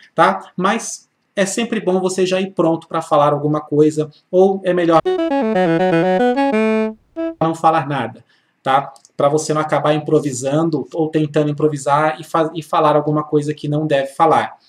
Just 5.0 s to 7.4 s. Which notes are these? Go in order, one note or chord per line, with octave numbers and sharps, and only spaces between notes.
F#4
E4
C#4
A3
F#3
E3
F#3
E3
F#3
B3
C#4
A3
E4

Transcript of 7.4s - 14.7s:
não falar nada tá? Para você não acabar improvisando ou tentando improvisar e, e falar alguma coisa que não deve falar.